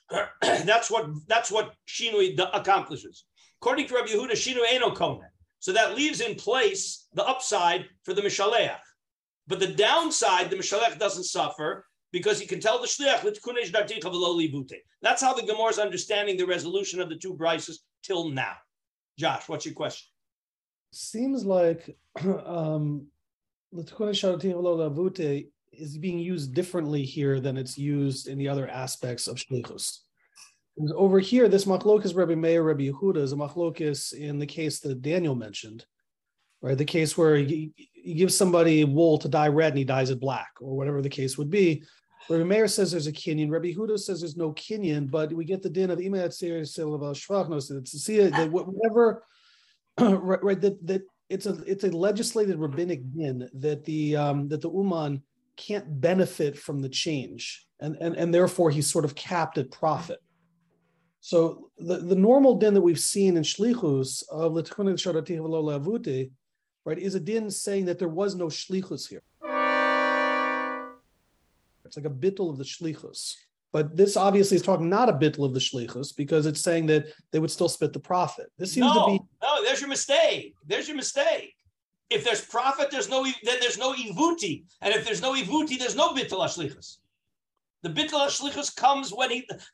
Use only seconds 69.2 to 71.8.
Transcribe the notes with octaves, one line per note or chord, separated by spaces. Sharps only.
C4 D#4 B4 C#5 D5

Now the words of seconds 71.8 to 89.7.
It's like a bittul of the shlichus. But this obviously is talking not a bittul of the shlichus because it's saying that they would still spit the profit. This seems no, to be no, there's your mistake. There's your mistake. If there's profit, there's no then there's no ivuti, and if there's no ivuti, there's no bittul ashlichus. The bittul ashlichus comes when he